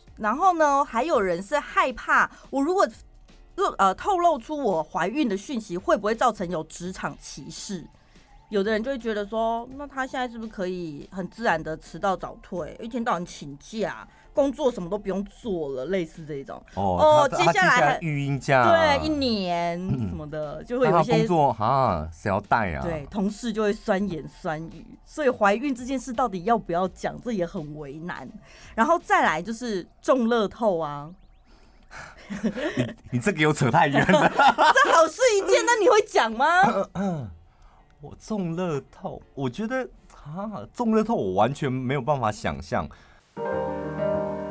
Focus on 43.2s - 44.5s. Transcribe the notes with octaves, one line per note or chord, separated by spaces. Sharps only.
G3 A#4
C5
D#2 A#4
D4
D#3
G3 D#5
D#2
D4